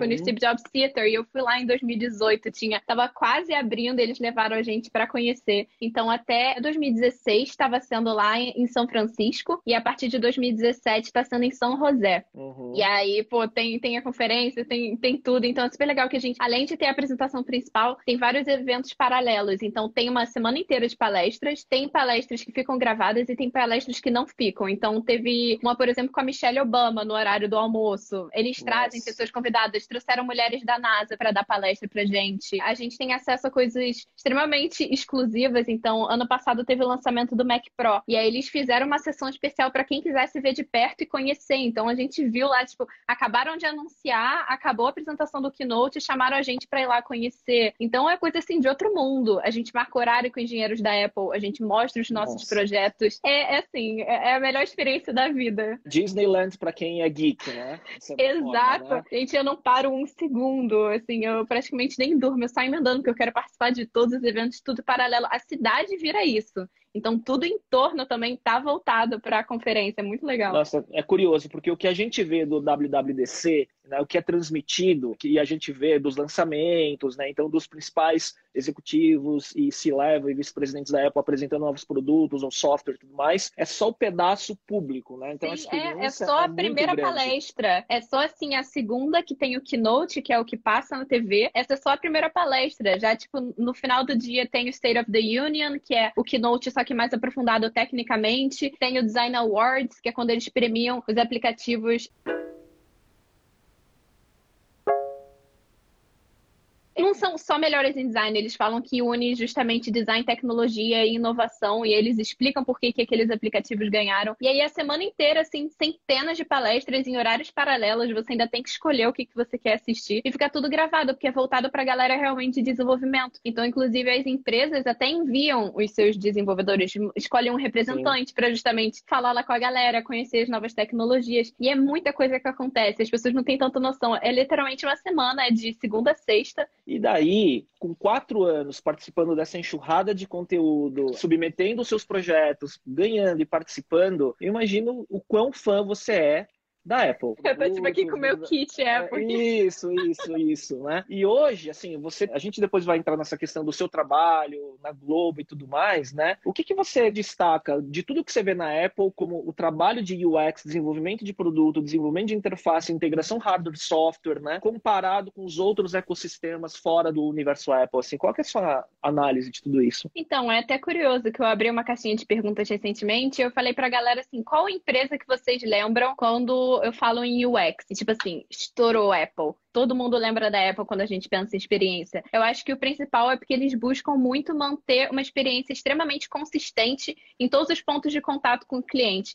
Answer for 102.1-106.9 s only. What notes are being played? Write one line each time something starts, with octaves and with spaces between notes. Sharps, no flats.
D#4 F4 G#4 B4 C#5 E5
G#4 C#5 F5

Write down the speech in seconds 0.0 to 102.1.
foi no uhum. Steve Jobs Theater e eu fui lá em 2018. Tinha, tava quase abrindo, eles levaram a gente para conhecer. Então, até 2016 estava sendo lá em, em, São Francisco e a partir de 2017 está sendo em São José. Uhum. E aí, pô, tem, tem a conferência, tem, tem tudo. Então, é super legal que a gente, além de ter a apresentação principal, tem vários eventos paralelos. Então, tem uma semana inteira de palestras, tem palestras que ficam gravadas e tem palestras que não ficam. Então, teve uma, por exemplo, com a Michelle Obama no horário do almoço. Eles Nossa. trazem pessoas convidadas, trouxeram mulheres da NASA para dar palestra pra gente. A gente tem acesso a coisas extremamente exclusivas. Então, ano passado teve o lançamento do Mac Pro. E aí eles fizeram uma sessão especial para quem quisesse ver de perto e conhecer. Então, a gente viu lá, tipo, acabaram de anunciar, acabou a apresentação do Keynote, chamaram a gente para ir lá conhecer. Então, é coisa assim de outro mundo a gente marca horário com engenheiros da Apple, a gente mostra os nossos Nossa. projetos. É, é assim, é, é a melhor experiência da vida. Disneyland para quem é geek, né? É Exato. Forma, né? Gente, eu não paro um segundo, assim, eu praticamente nem durmo, eu saio andando porque eu quero participar de todos os eventos, tudo paralelo. A cidade vira isso. Então, tudo em torno também está voltado para a conferência. É muito legal. Nossa, é curioso, porque o que a gente vê do WWDC, né, o que é transmitido, que a gente vê dos lançamentos, né, então dos principais executivos e C-level e vice-presidentes da Apple apresentando novos produtos ou software e tudo mais, é só o pedaço público, né? Então Sim, é, é, só é a primeira palestra. É só assim a segunda que tem o keynote, que é o que passa na TV. Essa é só a primeira palestra. Já tipo no final do dia tem o State of the Union, que é o keynote só que mais aprofundado tecnicamente. Tem o Design Awards, que é quando eles premiam os aplicativos.